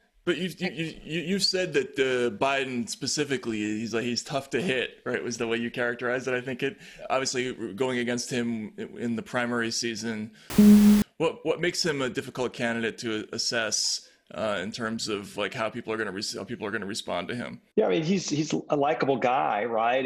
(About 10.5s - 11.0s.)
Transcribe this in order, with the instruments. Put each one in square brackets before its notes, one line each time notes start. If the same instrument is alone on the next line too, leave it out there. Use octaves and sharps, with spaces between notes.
[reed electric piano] G#3